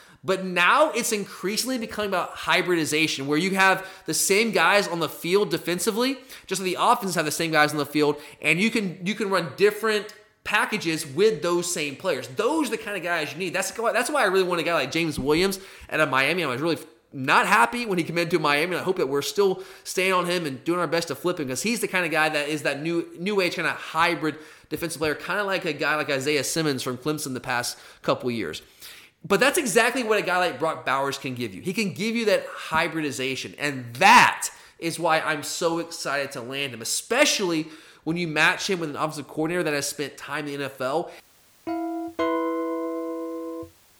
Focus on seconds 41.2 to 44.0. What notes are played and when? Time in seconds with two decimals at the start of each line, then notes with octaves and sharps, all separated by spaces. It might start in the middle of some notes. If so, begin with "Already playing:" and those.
41.67 E4 F5
42.19 E4 B4 E5 C6